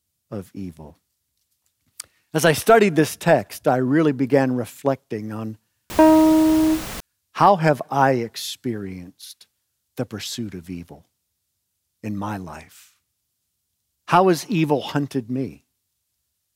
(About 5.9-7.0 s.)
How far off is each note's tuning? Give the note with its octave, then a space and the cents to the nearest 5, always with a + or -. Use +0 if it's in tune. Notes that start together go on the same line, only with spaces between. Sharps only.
D#4 +20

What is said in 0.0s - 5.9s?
of evil. As I studied this text, I really began reflecting on